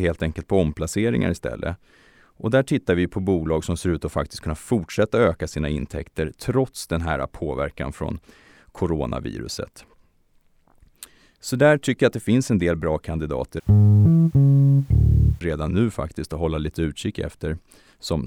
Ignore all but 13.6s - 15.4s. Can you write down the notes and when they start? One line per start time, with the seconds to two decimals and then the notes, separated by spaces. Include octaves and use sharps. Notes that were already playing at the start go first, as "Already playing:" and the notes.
13.69 G#2
14.05 E3
14.35 C#3
14.90 D1